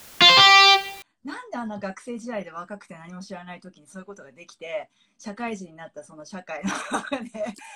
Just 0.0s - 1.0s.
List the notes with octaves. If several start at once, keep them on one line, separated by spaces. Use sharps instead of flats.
F4
C5
G4